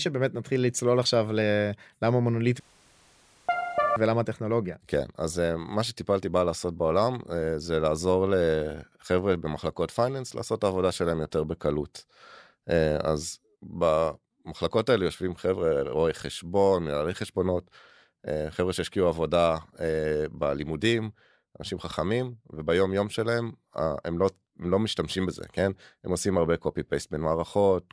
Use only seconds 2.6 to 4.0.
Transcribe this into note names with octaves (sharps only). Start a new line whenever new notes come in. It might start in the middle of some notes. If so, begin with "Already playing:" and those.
F5
D5